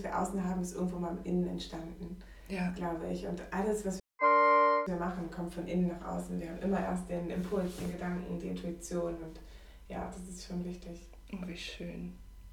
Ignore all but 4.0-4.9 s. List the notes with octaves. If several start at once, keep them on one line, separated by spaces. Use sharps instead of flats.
D4 A#4 C6